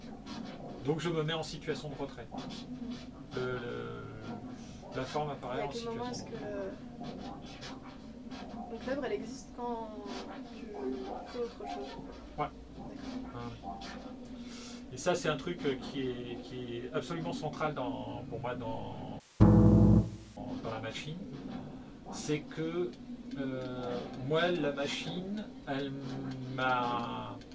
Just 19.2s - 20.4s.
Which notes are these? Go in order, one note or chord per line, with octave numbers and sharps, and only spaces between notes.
A#1 G#2 E3